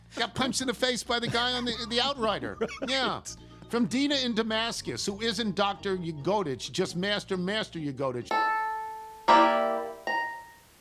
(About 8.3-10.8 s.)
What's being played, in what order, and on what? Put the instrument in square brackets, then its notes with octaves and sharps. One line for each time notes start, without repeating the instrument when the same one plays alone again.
[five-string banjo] A4
A#3 E4 G4 D5
A#5